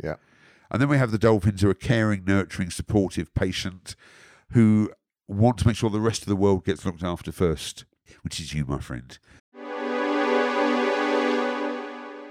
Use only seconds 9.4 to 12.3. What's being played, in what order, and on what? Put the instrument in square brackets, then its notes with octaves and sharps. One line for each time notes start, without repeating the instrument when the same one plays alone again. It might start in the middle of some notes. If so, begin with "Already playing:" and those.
[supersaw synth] B3 D4 G4 G#4 B4 C#5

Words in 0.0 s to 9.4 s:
Yeah. And then we have the dolphins who are caring, nurturing, supportive, patient, who want to make sure the rest of the world gets looked after first, which is you, my friend.